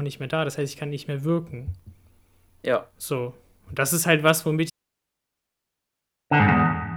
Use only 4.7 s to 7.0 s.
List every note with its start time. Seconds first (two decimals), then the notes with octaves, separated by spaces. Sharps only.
6.31 D3
6.40 G#2
6.48 E2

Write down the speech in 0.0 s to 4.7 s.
nicht mehr da, das heißt, ich kann nicht mehr wirken. Ja. So. Und das ist halt was, womit